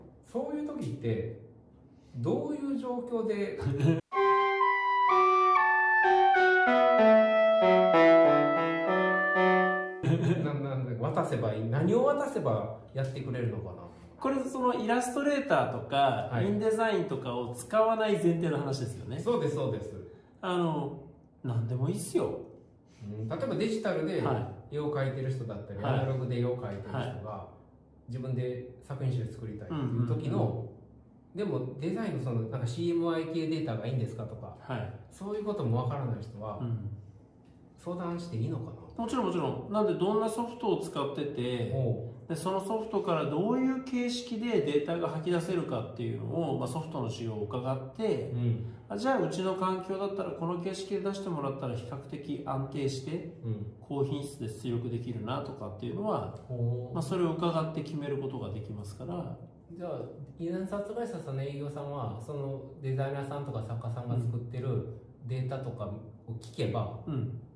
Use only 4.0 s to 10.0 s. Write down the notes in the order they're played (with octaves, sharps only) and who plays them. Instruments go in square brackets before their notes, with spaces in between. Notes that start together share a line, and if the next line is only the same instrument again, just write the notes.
[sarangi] G4 [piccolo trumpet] C6
[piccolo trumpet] B5
[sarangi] F#4 [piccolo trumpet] D6
[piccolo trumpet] A5
[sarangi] F#4 [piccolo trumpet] G5
[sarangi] F#4 [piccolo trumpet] F#5
[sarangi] B3 [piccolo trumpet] E5
[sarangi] A3
F#3
E3
D3
E3
[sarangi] F#3 [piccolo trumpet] D5
[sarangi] F#3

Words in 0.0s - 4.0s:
そういう時ってどういう状況で